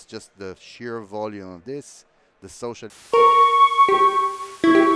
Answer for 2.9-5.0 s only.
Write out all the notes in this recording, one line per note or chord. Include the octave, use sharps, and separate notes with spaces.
A#4 C#6
G4
E4 C#6
G4